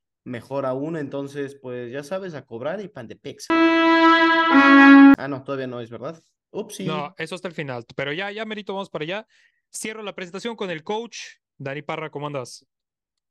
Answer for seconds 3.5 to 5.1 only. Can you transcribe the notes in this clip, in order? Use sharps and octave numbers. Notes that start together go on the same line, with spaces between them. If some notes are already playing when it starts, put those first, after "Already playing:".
Already playing: E4
C#4